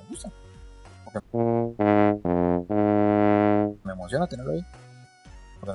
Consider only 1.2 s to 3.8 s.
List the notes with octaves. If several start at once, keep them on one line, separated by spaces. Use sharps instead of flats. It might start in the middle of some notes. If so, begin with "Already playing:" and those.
A#2
G#2
F2
G#2